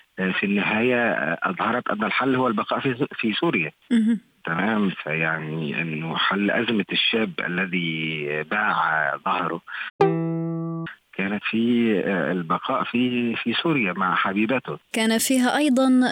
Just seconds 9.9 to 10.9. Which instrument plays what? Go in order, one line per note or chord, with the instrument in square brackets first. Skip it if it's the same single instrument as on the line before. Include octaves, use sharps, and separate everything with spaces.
[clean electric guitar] E3 [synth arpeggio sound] G4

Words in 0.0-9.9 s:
في النهاية أظهرت أن الحل هو البقاء في في سوريا. تمام فيعني إنه حل أزمة الشاب الذي باع ظهره